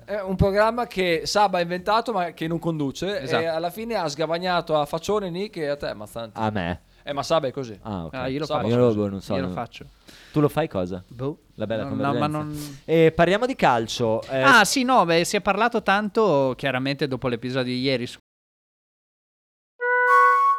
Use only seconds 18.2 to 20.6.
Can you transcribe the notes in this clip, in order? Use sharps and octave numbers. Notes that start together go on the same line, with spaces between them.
B4
C#6